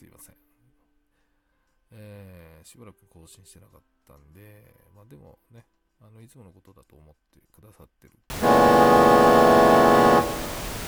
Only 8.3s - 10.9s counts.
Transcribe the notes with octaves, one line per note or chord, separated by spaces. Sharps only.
A#2 C#3 E3 G#3 A3 B3